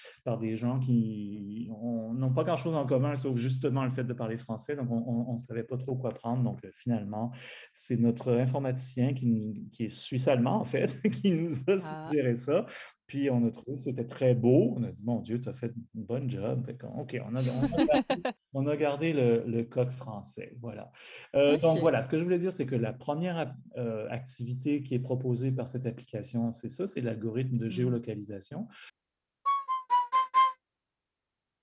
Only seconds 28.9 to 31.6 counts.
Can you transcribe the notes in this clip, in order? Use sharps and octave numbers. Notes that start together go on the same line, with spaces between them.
C#6
C6
B5
C6
C6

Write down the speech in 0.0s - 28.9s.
par des gens qui n'ont pas grand-chose en commun, sauf justement le fait de parler français. Donc, on ne savait pas trop quoi prendre. Donc, euh, finalement, c'est notre informaticien qui, qui est suisse-allemand, en fait, qui nous a ah. suggéré ça. Puis on a trouvé que c'était très beau. On a dit, mon Dieu, tu as fait une bonne job. OK, on a, on a gardé, le, coq français. Voilà. Euh, donc voilà, ce que je voulais dire, c'est que la première euh, activité qui est proposée par cette application, c'est ça, c'est l'algorithme de mmh. géolocalisation.